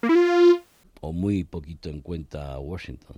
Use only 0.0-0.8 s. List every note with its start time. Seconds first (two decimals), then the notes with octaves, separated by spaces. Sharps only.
0.03 A#3
0.09 E4
0.15 F4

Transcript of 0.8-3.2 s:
o muy poquito en cuenta Washington.